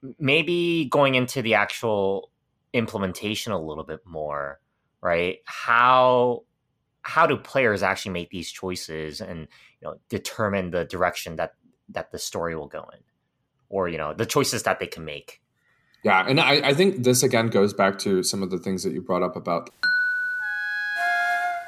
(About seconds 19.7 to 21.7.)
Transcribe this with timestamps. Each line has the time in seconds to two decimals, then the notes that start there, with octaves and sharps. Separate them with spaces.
19.83 F#6
20.42 G#5
20.97 F5